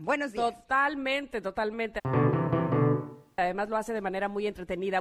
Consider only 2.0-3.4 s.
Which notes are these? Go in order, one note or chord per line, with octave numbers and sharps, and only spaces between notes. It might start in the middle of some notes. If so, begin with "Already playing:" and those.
C3
B2 D3
C3 E3
C3 E3
B2 D3